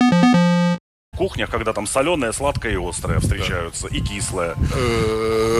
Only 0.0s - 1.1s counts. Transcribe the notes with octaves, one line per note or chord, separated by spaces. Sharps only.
B3
F3
B3
F3